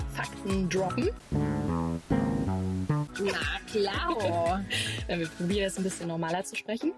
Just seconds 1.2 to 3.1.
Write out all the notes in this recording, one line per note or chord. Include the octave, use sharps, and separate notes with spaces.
D2 G#2 D3
E2
G#1 C#2 A#3 C4
F#2
D3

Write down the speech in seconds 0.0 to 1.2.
Fakten droppen.